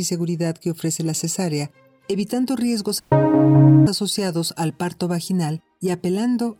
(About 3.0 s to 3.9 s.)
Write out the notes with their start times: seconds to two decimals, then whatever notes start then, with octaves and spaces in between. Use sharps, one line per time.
3.12 C#3 D#4
3.34 C#3
3.55 C#3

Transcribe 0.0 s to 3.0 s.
seguridad que ofrece la cesárea, evitando riesgos